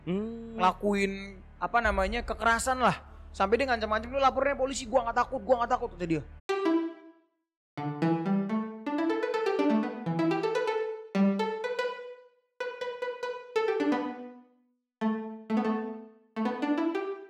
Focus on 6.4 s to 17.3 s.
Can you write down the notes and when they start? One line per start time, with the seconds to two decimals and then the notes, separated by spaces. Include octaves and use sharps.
6.49 G4
6.65 E4
7.77 D3
8.02 E3
8.26 G3
8.49 A3
8.86 D4
8.98 E4
9.10 A4
9.23 B4
9.34 A4
9.46 G4
9.59 D4
9.70 A3
9.83 B3
10.06 E3
10.19 E4
10.31 G4
10.43 A4
10.55 B4
10.67 A4
11.15 G3
11.39 A4
11.64 B4
11.79 B4
12.60 B4
12.81 B4
13.02 B4
13.23 B4
13.56 A4
13.68 G4
13.80 D4
13.92 B3
15.01 A3
15.50 A3
15.57 B3
15.65 A3
16.36 A3
16.45 B3
16.62 D4
16.78 E4
16.95 G4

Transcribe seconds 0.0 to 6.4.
Hmm. Ngelakuin apa namanya kekerasan lah. Sampai dia ngancam-ngancam lu lapornya polisi gua nggak takut gua nggak takut kata dia.